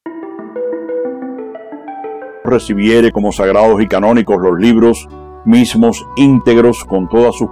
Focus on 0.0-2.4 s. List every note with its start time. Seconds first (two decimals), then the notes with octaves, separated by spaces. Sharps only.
0.06 E4
0.23 G4
0.39 A3
0.56 B4
0.73 E4
0.89 B4
1.05 C4
1.22 C4
1.39 A4
1.55 E5
1.72 D4
1.88 G5
2.04 A4
2.22 C5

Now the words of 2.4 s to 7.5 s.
recibiere como sagrados y canónicos los libros mismos íntegros con todas sus